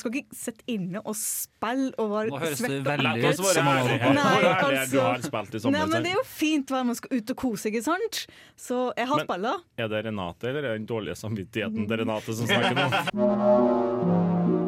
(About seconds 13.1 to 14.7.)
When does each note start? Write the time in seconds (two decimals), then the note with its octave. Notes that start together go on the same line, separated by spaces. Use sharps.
13.14 B2 G#3
13.24 A#2
13.34 B2
13.58 A#2 B3 F#4
13.95 A#2
14.02 G#2 F3
14.31 A#2
14.46 A#3 D#4 F#4